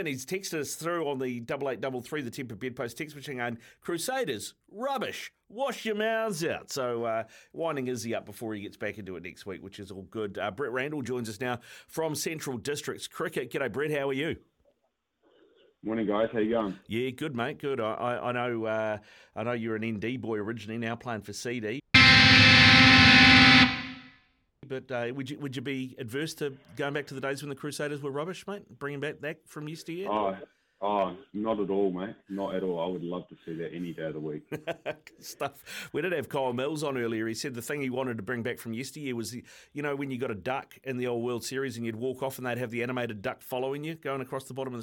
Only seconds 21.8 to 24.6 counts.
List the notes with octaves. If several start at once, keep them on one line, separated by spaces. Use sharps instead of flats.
B3 C4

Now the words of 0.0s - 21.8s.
He's texted us through on the 8833, the Tempur Bedpost text machine, going, Crusaders, rubbish wash your mouths out. So uh, winding Izzy up before he gets back into it next week, which is all good. Uh, Brett Randall joins us now from Central Districts Cricket. G'day, Brett. How are you? Morning, guys. How you going? Yeah, good, mate. Good. I, I, I know. Uh, I know you're an ND boy originally, now playing for CD.